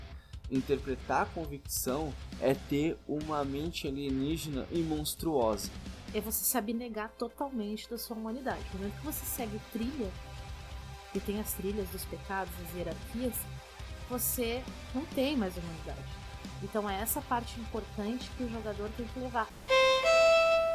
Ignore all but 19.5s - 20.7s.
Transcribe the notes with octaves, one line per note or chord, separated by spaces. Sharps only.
C5
E5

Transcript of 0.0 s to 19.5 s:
Interpretar a convicção é ter uma mente alienígena e monstruosa. É você saber negar totalmente da sua humanidade. No momento que você segue trilha, e tem as trilhas dos pecados, as hierarquias, você não tem mais humanidade. Então é essa parte importante que o jogador tem que levar.